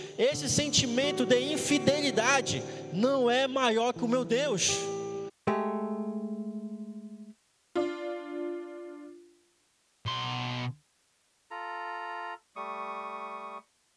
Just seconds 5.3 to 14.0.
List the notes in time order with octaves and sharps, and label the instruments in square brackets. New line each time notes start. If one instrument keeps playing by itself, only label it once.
[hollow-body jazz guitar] G#3 A3 G4
[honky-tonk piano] D4 F4
[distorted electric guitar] B2 C6
[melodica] F4 A4 A#5
G3 A3 C#6 D#6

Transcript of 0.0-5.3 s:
Esse sentimento de infidelidade não é maior que o meu Deus.